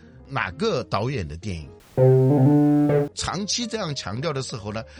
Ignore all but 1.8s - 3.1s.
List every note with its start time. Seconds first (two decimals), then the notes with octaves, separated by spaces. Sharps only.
1.97 C3
2.30 D3
2.37 C3
2.46 D3
2.89 D3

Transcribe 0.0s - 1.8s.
哪个导演的电影。